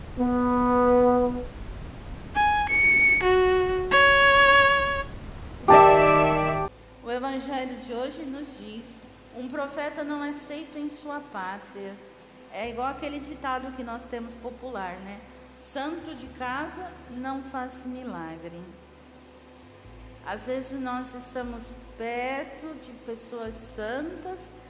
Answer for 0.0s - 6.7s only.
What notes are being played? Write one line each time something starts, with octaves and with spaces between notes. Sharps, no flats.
B3
G#5
C#7
F#4
C#5
D#3 G4 D5 E5 A5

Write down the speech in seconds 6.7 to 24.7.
O evangelho de hoje nos diz: um profeta não é aceito em sua pátria. É igual aquele ditado que nós temos popular, né? Santo de casa não faz milagre. Às vezes nós estamos perto de pessoas santas,